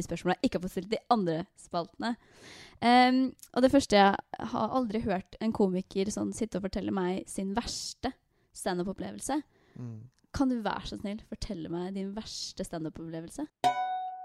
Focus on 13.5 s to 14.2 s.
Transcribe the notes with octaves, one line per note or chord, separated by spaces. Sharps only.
F#5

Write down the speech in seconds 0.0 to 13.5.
de spørsmålene jeg ikke har fått stilt de andre spaltene. Um, og det første Jeg har aldri hørt en komiker sånn sitte og fortelle meg sin verste standup-opplevelse. Mm. Kan du være så snill fortelle meg din verste standup-opplevelse?